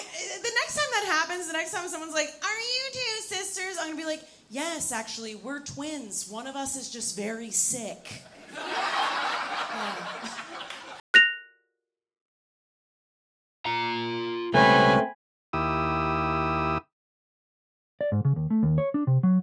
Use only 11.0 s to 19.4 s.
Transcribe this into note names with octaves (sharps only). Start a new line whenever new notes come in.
F#6 A#6 F7
F4 A#5
C#2 G3 A3 C4 C#4 B4 G#5 B5
D#2 E4 G4 D#6 E6
D5
G#2
C#3
D#2
A3
D#2
C#5
D4
C3
F#3